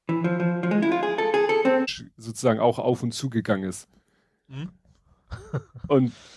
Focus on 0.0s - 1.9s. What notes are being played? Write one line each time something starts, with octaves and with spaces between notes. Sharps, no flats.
E3
F3
F3
F3
G#3
E4
F4
G#4
A4
G#4
A4
C4